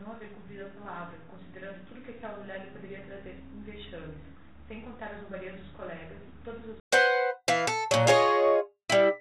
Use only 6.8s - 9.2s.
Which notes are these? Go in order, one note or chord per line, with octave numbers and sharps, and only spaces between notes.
B4 C5 F#5
E3 F5
A4
A#2 F#3
F4 G#4 C#5 D#5
G3 E4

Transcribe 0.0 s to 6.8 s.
não haver cumprido a palavra, considerando tudo que aquela mulher lhe poderia trazer em vexames, sem contar as zombarias dos colegas, todas as